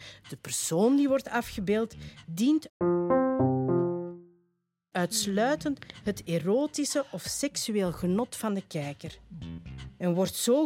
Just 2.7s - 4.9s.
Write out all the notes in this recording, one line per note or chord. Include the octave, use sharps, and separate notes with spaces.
F3
C4
C3
F3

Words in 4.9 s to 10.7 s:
uitsluitend het erotische of seksueel genot van de kijker en wordt zo